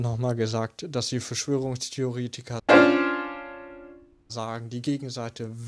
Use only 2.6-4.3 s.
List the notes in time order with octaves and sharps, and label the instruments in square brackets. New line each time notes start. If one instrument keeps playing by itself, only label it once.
[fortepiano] C#4 D4 F4 C5 D5